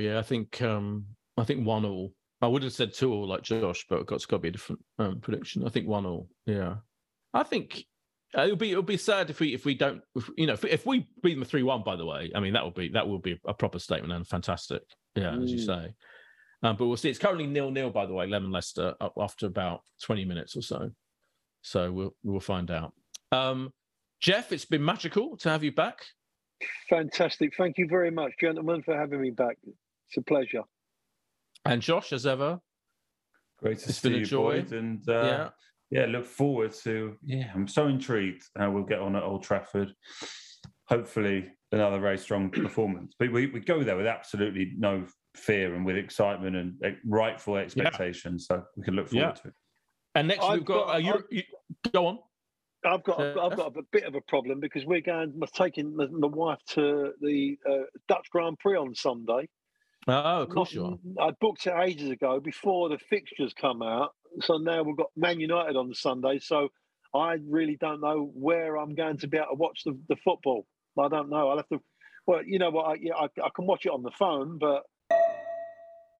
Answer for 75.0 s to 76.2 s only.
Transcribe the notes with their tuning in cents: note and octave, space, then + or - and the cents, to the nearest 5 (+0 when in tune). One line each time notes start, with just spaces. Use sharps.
E5 +30